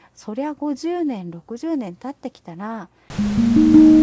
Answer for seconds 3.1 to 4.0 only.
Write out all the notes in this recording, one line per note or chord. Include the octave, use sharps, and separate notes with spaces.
G#3
A#3
D#4
D#4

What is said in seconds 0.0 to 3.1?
そりゃ50年、60年経ってきたら、